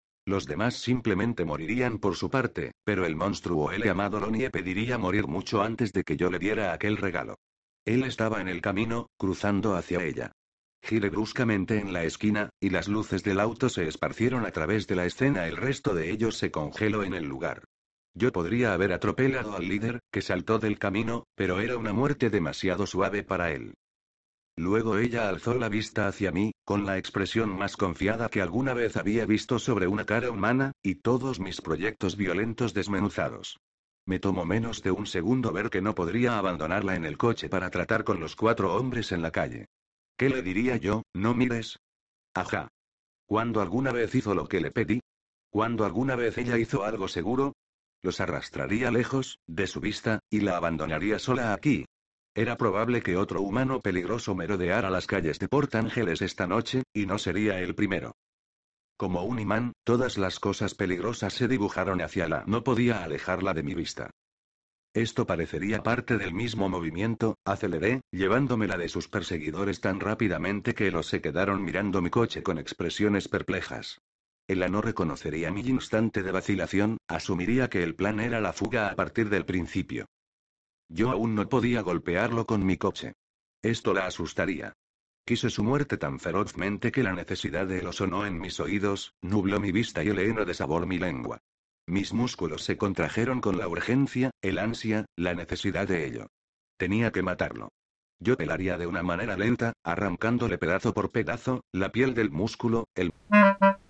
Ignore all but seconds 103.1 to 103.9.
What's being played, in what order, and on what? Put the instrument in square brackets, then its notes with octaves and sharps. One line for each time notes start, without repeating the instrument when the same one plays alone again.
[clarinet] G#3
G3
G3